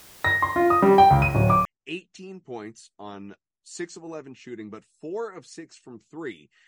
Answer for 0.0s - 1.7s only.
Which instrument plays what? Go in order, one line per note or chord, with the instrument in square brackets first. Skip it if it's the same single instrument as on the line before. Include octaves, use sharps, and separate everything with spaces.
[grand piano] A#6
C6
F4
D#6
G3
G5
C#2
D#7
D1
D6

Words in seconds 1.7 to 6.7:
18 points on six of 11 shooting, but four of six from three.